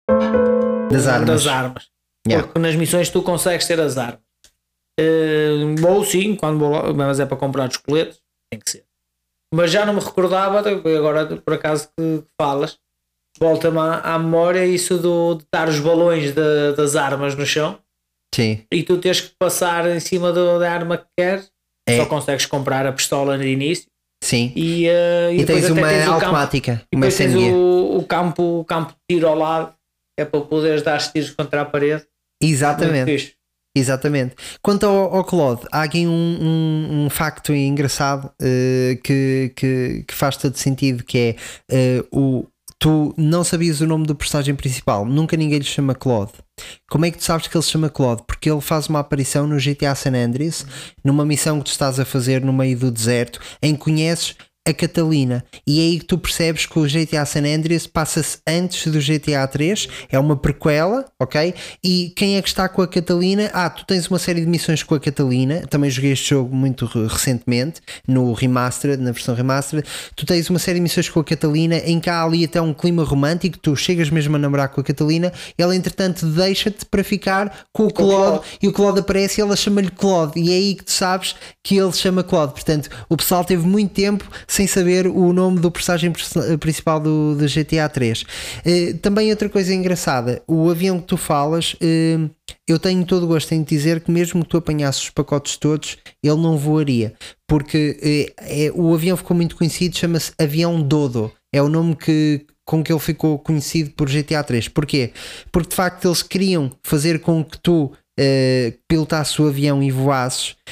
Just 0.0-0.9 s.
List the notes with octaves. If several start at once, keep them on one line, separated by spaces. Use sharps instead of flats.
A3 C5
B4